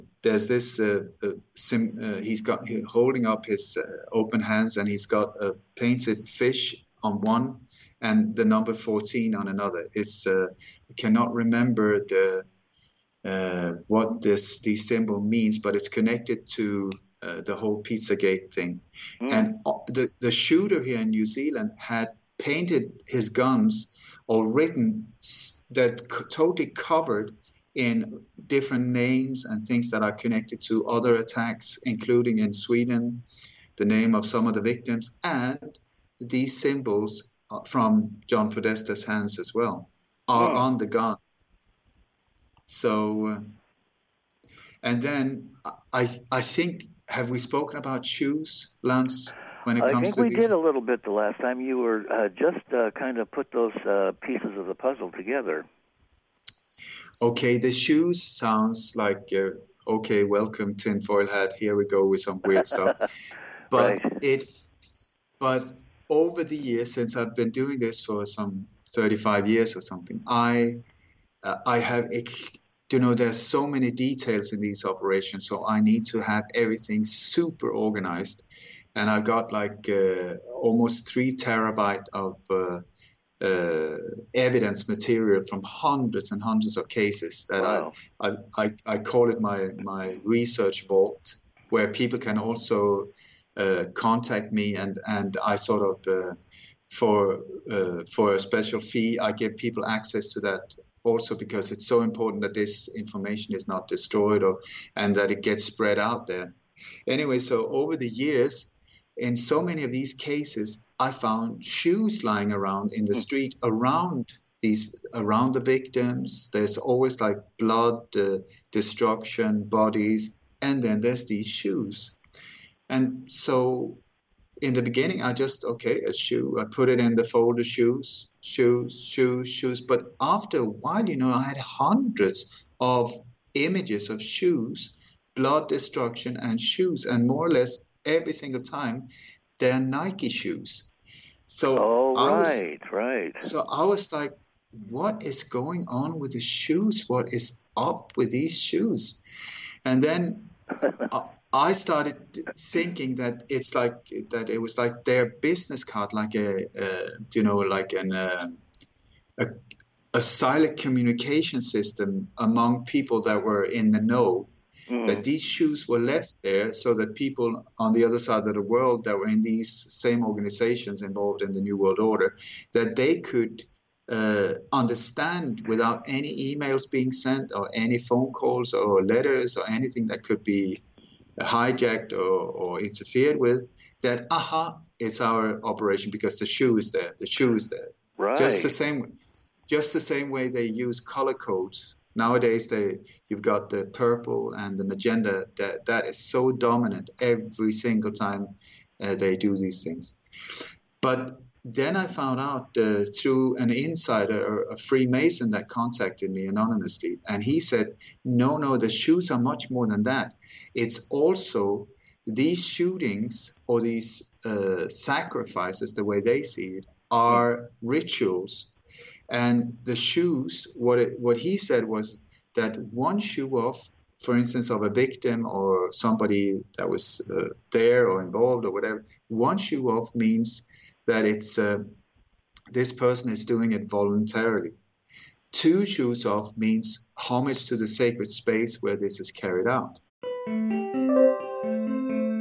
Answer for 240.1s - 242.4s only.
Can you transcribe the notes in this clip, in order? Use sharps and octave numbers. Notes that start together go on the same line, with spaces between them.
B4
A3
G4
C4
D5
G4 C5
G4
A3
C4
A3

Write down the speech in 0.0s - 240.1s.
there's this uh, uh, sim, uh, he's got he's holding up his uh, open hands and he's got a painted fish on one and the number 14 on another it's uh, I cannot remember the what this the symbol means but it's connected to the whole Pizzagate thing mm. and the the shooter here in New Zealand had painted his guns or written that totally covered in different names and things that are connected to other attacks, including in Sweden, the name of some of the victims, and these symbols from John Podesta's hands as well are on the gun. So, uh, and then I, I think, have we spoken about shoes, Lance? When it I comes think we these? did a little bit the last time. You were uh, just uh, kind of put those uh, pieces of the puzzle together okay, the shoes sounds like uh, okay, welcome tinfoil hat. Here we go with some weird stuff. But right. it, but over the years since I've been doing this for some 35 years or something, I, uh, I have, you know, there's so many details in these operations, so I need to have everything super organized, and I've got like uh, almost three terabyte of uh, evidence material from hundreds and hundreds of cases that wow. I, I, I, call it my, my research vault, where people can also uh, contact me and, and I sort of, uh, for, uh, for a special fee, I give people access to that also because it's so important that this information is not destroyed or, and that it gets spread out there. Anyway, so over the years, in so many of these cases, I found shoes lying around in the hmm. street around these around the victims. There's always like blood, uh, destruction, bodies, and then there's these shoes. And so in the beginning, I just okay a shoe. I put it in the folder shoes, shoes, shoes, shoes. But after a while, you know, I had hundreds of images of shoes, blood destruction, and shoes, and more or less every single time they're Nike shoes. So oh, right, was, right. So I was like, what is going on with the shoes? What is up with these shoes? And then I started thinking that it's like that it was like their business card, like a, a you know, like an uh, a, a silent communication system among people that were in the know. Mm. That these shoes were left there so that people on the other side of the world that were in these same organizations involved in the New World Order, that they could uh, understand without any emails being sent or any phone calls or letters or anything that could be hijacked or, or interfered with, that aha, it's our operation because the shoe is there. The shoe is there. Right. Just the same, just the same way they use color codes nowadays. They you've got the purple and the magenta. That that is so dominant every single time uh, they do these things. But then I found out uh, through an insider, a Freemason that contacted me anonymously, and he said, "No, no, the shoes are much more than that. It's also these shootings or these uh, sacrifices, the way they see it, are rituals. And the shoes, what it, what he said was that one shoe off, for instance, of a victim or somebody that was uh, there or involved or whatever, one shoe off means that it's uh, this person is doing it voluntarily. Two shoes off means homage to the sacred space where this is carried out.